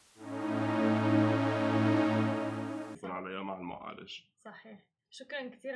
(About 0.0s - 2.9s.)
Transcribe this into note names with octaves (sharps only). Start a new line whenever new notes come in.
A2 C#4 D#4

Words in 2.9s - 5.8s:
يكون. عليها مع المعالج صحيح شكرا كثير